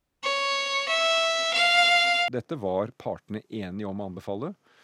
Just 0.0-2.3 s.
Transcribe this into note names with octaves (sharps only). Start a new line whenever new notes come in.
C#5
E5
F5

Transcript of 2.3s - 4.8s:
Dette var partene enige om å anbefale.